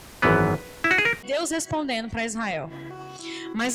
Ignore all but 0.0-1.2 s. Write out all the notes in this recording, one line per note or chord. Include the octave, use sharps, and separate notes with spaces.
G#1 F#2 E3 B3 B4
E4
F#4
G#4
A#4